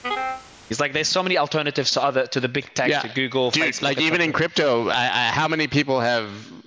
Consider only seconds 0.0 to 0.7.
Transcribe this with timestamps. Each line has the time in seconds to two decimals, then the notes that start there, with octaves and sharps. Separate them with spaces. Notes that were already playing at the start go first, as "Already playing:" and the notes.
0.04 B3
0.10 G#4
0.16 C4